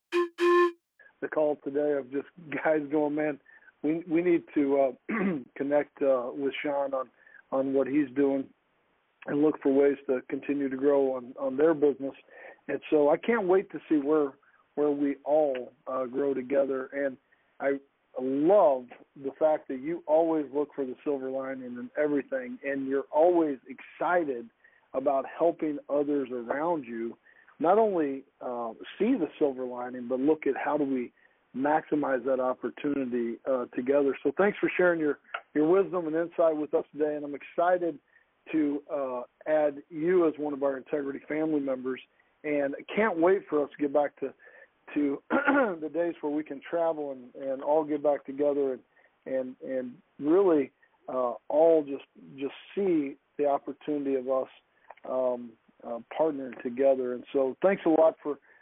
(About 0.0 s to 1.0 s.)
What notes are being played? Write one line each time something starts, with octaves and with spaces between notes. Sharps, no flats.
F4
F4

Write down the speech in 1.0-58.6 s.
the call today of just guys going, man, we we need to uh, connect uh, with Sean on on what he's doing and look for ways to continue to grow on on their business. And so I can't wait to see where where we all uh, grow together. And I love the fact that you always look for the silver lining in everything, and you're always excited about helping others around you not only uh, see the silver lining, but look at how do we maximize that opportunity uh, together. So thanks for sharing your your wisdom and insight with us today, and I'm excited to uh, add you as one of our integrity family members, and can't wait for us to get back to to the days where we can travel and, and all get back together and and and really uh, all just just see the opportunity of us um, uh, partnering together. And so, thanks a lot for